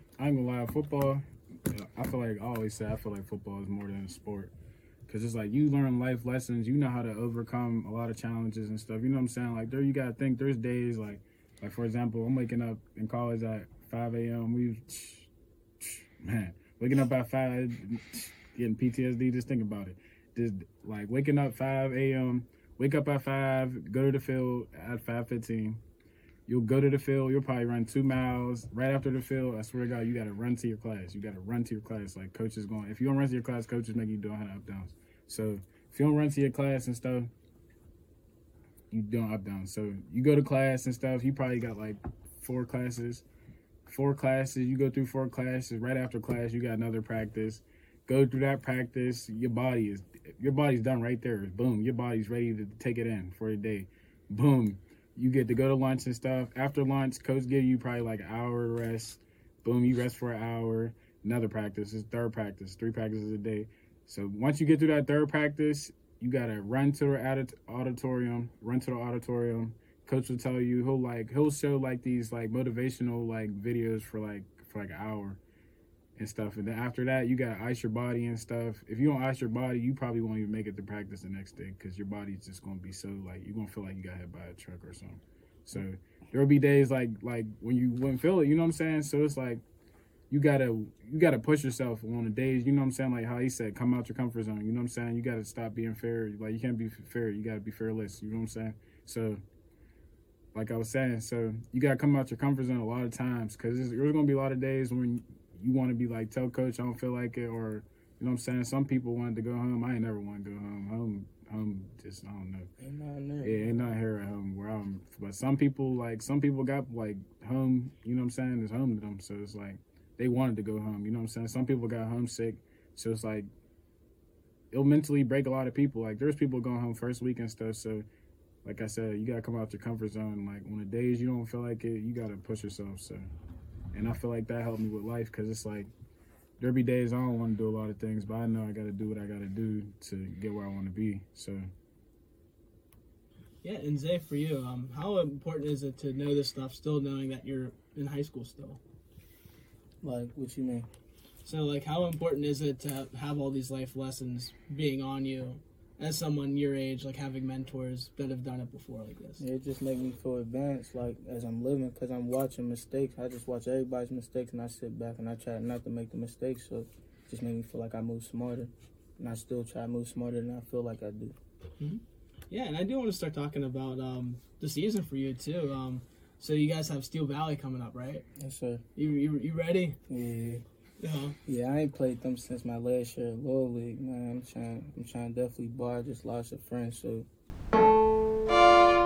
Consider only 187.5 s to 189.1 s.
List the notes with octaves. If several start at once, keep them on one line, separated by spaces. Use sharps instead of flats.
A3
F4 D5 F5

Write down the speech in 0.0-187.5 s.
I ain't gonna lie, football. I feel like I always say I feel like football is more than a sport, cause it's like you learn life lessons. You know how to overcome a lot of challenges and stuff. You know what I'm saying? Like there, you gotta think. There's days like, like for example, I'm waking up in college at 5 a.m. We, man, waking up at five, getting PTSD. Just think about it. Just like waking up 5 a.m. Wake up at five, go to the field at 5:15 You'll go to the field. You'll probably run two miles. Right after the field, I swear to God, you got to run to your class. You got to run to your class. Like coach is going. If you don't run to your class, coaches make you do 100 up downs. So if you don't run to your class and stuff, you doing up downs. So you go to class and stuff. You probably got like four classes. Four classes. You go through four classes. Right after class, you got another practice. Go through that practice. Your body is your body's done right there. Boom. Your body's ready to take it in for the day. Boom you get to go to lunch and stuff. After lunch, coach give you probably like an hour rest. Boom, you rest for an hour. Another practice. It's third practice. Three practices a day. So once you get through that third practice, you gotta run to the auditorium. Run to the auditorium. Coach will tell you he'll like he'll show like these like motivational like videos for like for like an hour and stuff. And then after that, you gotta ice your body and stuff. If you don't ice your body, you probably won't even make it to practice the next day because your body's just gonna be so like you're gonna feel like you got hit by a truck or something. So there'll be days like like when you wouldn't feel it. You know what I'm saying? So it's like you gotta you gotta push yourself on the days. You know what I'm saying? Like how he said, come out your comfort zone. You know what I'm saying? You gotta stop being fair. Like you can't be fair. You gotta be fearless. You know what I'm saying? So like I was saying, so you gotta come out your comfort zone a lot of times because there's, gonna be a lot of days when you want to be like, tell coach I don't feel like it, or you know what I'm saying. Some people wanted to go home. I ain't never want to go home. Home, home, just I don't know. Ain't there. Yeah, ain't not here at home where I'm. But some people like some people got like home. You know what I'm saying? It's home to them. So it's like they wanted to go home. You know what I'm saying? Some people got homesick. So it's like it'll mentally break a lot of people. Like there's people going home first week and stuff. So like I said, you gotta come out your comfort zone. Like on the days you don't feel like it, you gotta push yourself. So and I feel like that helped me with life because it's like there be days I don't want to do a lot of things, but I know I got to do what I got to do to get where I want to be. So. Yeah, and Zay, for you, um, how important is it to know this stuff, still knowing that you're in high school still? Like, what you mean? So, like, how important is it to have all these life lessons being on you as someone your age, like having mentors that have done it before like this? It just makes me feel advanced, like as I'm living, because I'm watching mistakes. I just watch everybody's mistakes, and I sit back and I try not to make the mistakes. So, it just make me feel like I move smarter. and I still try to move smarter than I feel like I do. Yeah, and I do want to start talking about um, the season for you too. Um, so you guys have Steel Valley coming up, right? Yes, sir. You you, you ready? Yeah. Yeah. Yeah, I ain't played them since my last year at Little League, man. I'm trying, I'm trying to definitely ball. I just lost a friend, so